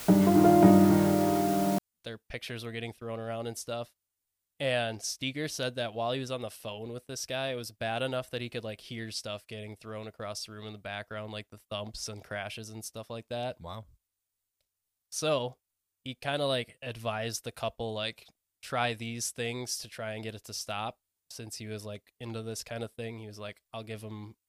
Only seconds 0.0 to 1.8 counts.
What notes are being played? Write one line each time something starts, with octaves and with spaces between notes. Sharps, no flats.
G2 D#4
F4
D#3
F4
G2 D#4
D#3